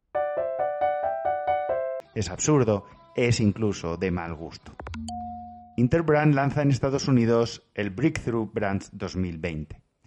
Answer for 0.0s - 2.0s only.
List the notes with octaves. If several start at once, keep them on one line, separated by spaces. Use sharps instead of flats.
D5 F#5
C5 E5
D5 F#5
D5 F#5
E5 G5
D5 F#5
D5 F#5
C5 E5